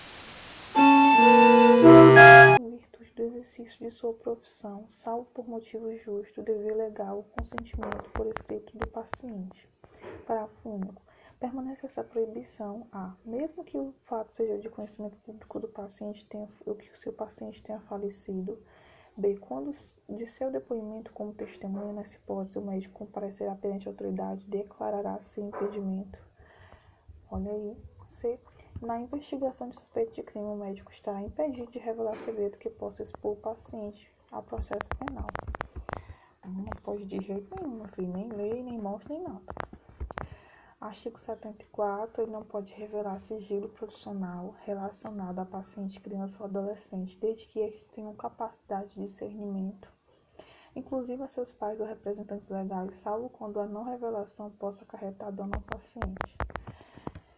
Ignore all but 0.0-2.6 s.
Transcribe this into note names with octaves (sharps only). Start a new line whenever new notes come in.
C#4 A5
A#3 B4
C3 E4
F5 G#5 G#6